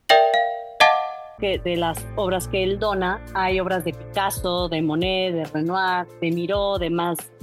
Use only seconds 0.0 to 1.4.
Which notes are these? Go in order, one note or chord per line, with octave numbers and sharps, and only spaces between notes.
A#4 D5 E5 G5 A#6 F#7
F5
D#5 F5 F#5 A5 D6 A6